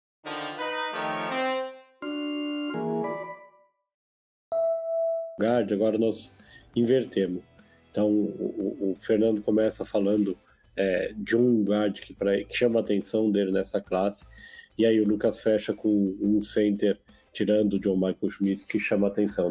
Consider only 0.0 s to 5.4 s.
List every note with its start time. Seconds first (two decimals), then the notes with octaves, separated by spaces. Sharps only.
0.24 D3 D#3 F3
0.58 D#4 B4
0.93 D#3 F3 A3 D#4 G4 C#5
1.30 C4
2.02 D4 F#4 C6 F6
2.74 E3 A#3 G#4
3.04 D5 B5
4.52 E5